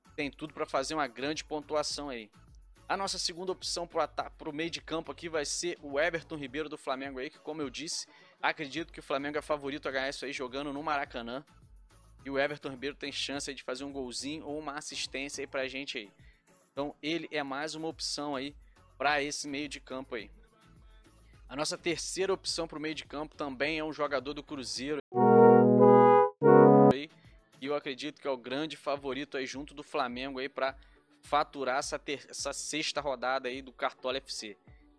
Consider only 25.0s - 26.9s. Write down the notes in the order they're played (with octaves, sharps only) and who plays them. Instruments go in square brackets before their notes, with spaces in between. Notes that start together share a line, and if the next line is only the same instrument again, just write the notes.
[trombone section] B2 G#3 B3 F#4 A#4
G#4 B4
C#3 G#3 B3 F#4 A#4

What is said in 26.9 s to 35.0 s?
aí. E eu acredito que é o grande favorito aí junto do Flamengo aí para faturar essa, ter, essa sexta rodada aí do Cartola FC.